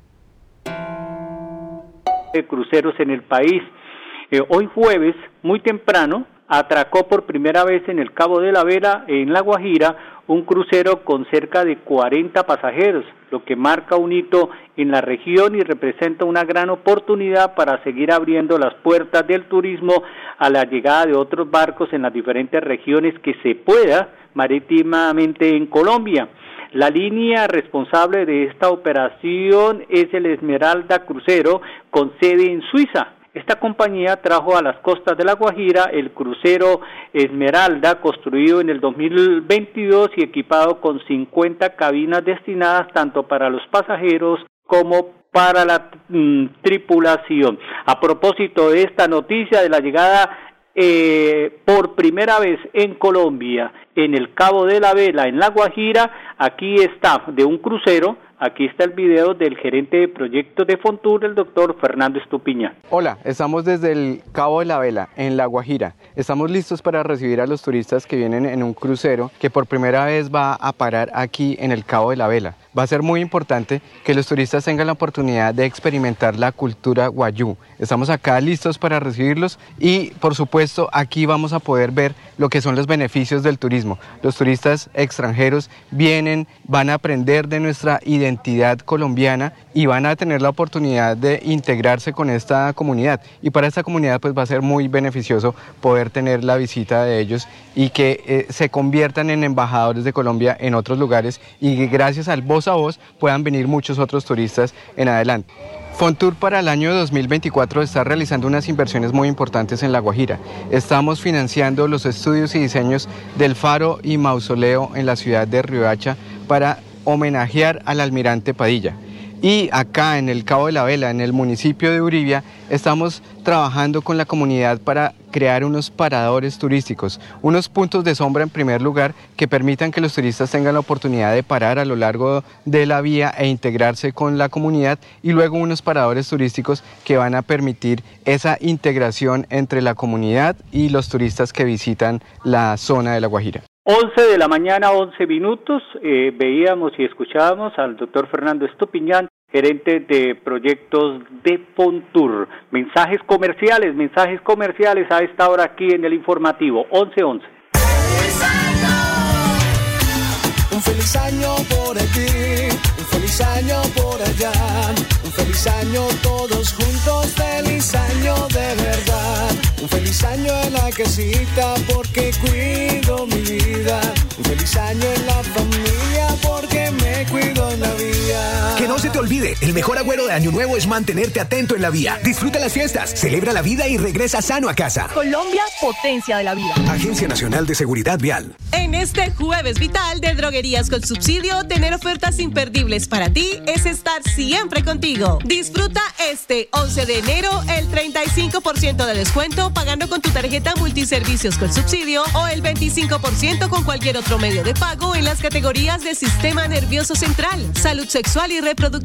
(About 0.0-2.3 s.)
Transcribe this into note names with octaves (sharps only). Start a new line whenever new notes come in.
E3 F3
F#5